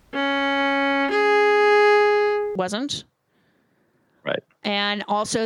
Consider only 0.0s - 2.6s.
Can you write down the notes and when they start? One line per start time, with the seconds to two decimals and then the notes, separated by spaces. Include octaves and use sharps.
0.14 C#4
1.11 G#4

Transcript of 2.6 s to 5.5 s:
wasn't, right. and also